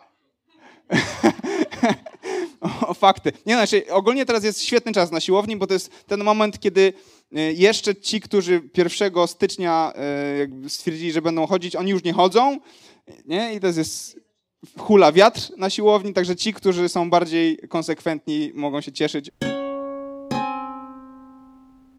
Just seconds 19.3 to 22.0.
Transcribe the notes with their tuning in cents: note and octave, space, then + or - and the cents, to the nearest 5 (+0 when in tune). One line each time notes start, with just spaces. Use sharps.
C#4 +0 C#5 +0 F#5 +30
C4 +5 G#5 +15